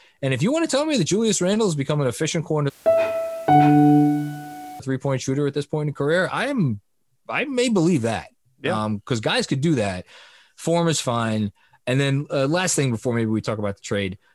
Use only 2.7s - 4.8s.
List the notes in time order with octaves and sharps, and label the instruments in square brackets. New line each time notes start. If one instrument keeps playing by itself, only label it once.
[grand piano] E5
[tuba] D3 [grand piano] F#5